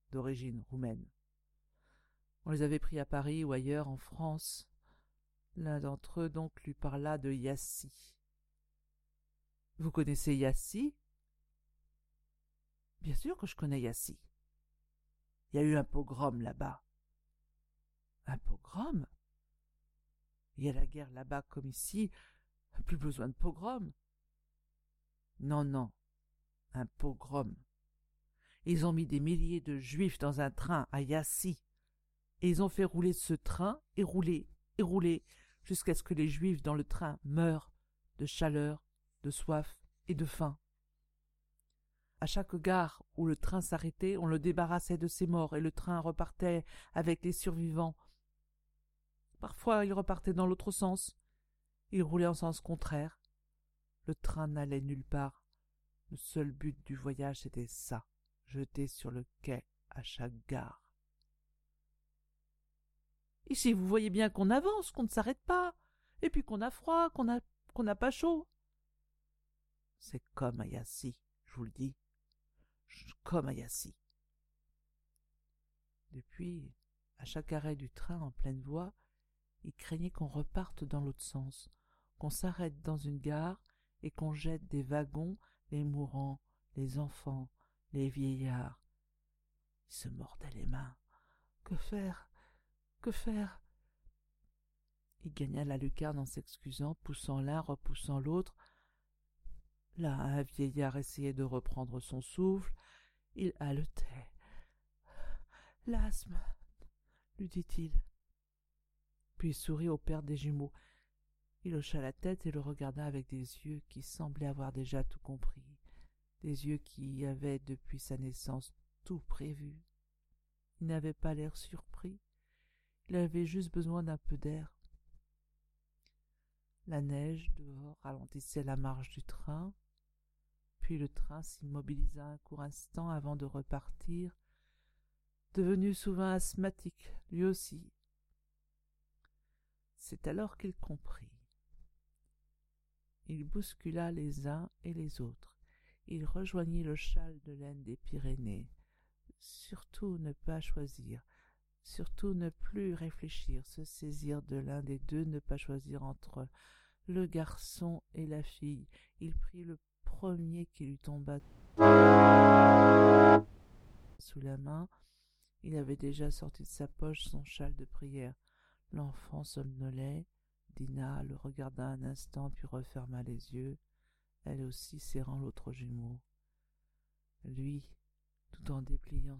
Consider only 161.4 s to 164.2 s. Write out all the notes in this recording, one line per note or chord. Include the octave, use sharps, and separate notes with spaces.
G#2 G#3 C#4 E4 G#4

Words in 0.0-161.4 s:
d'origine roumaine. On les avait pris à Paris ou ailleurs en France. L'un d'entre eux donc lui parla de Yassi. Vous connaissez Yassi? Bien sûr que je connais Yassi. Il y a eu un pogrom là-bas. Un pogrom? Il y a la guerre là-bas comme ici, plus besoin de pogrom. Non, non, un pogrom. Ils ont mis des milliers de juifs dans un train à Yassi, et ils ont fait rouler ce train, et rouler, et rouler, jusqu'à ce que les juifs dans le train meurent de chaleur, de soif et de faim. À chaque gare où le train s'arrêtait, on le débarrassait de ses morts, et le train repartait avec les survivants Parfois il repartait dans l'autre sens. Il roulait en sens contraire. Le train n'allait nulle part. Le seul but du voyage c'était ça, jeter sur le quai à chaque gare. Ici vous voyez bien qu'on avance, qu'on ne s'arrête pas, et puis qu'on a froid, qu'on n'a pas chaud. C'est comme à Yassi, je vous le dis. Comme à Yassi. Depuis, à chaque arrêt du train en pleine voie, il craignait qu'on reparte dans l'autre sens, qu'on s'arrête dans une gare et qu'on jette des wagons les mourants, les enfants, les vieillards. Il se mordait les mains. Que faire? Que faire? Il gagna la lucarne en s'excusant, poussant l'un, repoussant l'autre. Là, un vieillard essayait de reprendre son souffle. Il haletait. L'asthme, lui dit-il puis il sourit au père des jumeaux. Il hocha la tête et le regarda avec des yeux qui semblaient avoir déjà tout compris, des yeux qui avaient depuis sa naissance tout prévu. Il n'avait pas l'air surpris, il avait juste besoin d'un peu d'air. La neige dehors ralentissait la marche du train, puis le train s'immobilisa un court instant avant de repartir, devenu souvent asthmatique, lui aussi, c'est alors qu'il comprit. Il bouscula les uns et les autres. Il rejoignit le châle de laine des Pyrénées. Surtout ne pas choisir, surtout ne plus réfléchir, se saisir de l'un des deux, ne pas choisir entre le garçon et la fille. Il prit le premier qui lui tomba